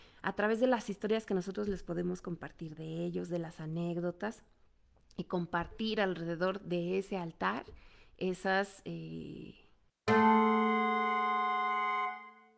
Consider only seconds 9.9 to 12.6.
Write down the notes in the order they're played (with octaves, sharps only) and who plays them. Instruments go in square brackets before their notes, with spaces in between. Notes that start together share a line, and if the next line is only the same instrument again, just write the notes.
[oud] A3 [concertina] G#4 F#5 C6